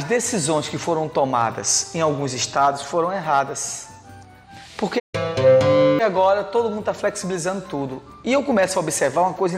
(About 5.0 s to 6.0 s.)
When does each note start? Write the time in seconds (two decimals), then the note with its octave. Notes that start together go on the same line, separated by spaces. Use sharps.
5.14 E3
5.37 C3
5.61 D3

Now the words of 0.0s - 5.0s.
decisões que foram tomadas em alguns estados foram erradas. Porque